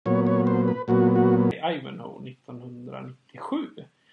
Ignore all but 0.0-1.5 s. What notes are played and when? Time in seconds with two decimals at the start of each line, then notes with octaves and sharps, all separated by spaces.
0.06 A#2 F#3 B3 C#5
0.27 C#5
0.47 C5
0.68 B4
0.88 A#2 F#3 B3 F#4
1.16 F#4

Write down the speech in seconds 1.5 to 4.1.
i Ivanhoe 1997.